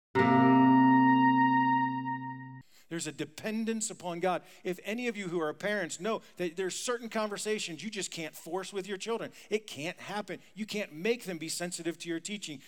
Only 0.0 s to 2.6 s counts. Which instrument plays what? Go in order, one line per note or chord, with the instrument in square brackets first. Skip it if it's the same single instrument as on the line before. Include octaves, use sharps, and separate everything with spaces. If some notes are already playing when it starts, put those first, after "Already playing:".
[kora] C3 A#3 [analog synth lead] A#5